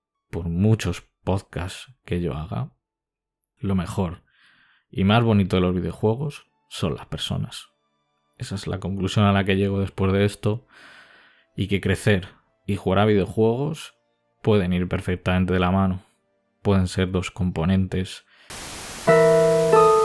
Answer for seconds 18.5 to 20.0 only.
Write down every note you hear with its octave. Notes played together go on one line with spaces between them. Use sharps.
E3 A#4 E5
A4 D#6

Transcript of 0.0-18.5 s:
por muchos podcasts que yo haga, lo mejor y más bonito de los videojuegos son las personas. Esa es la conclusión a la que llego después de esto. Y que crecer y jugar a videojuegos pueden ir perfectamente de la mano. Pueden ser dos componentes